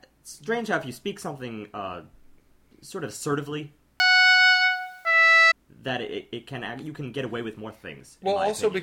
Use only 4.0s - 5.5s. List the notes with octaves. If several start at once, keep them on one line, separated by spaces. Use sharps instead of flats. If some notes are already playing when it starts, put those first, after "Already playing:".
Already playing: F#5
E5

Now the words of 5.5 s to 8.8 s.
that it, it can act- you can get away with more things. Well, also opinion.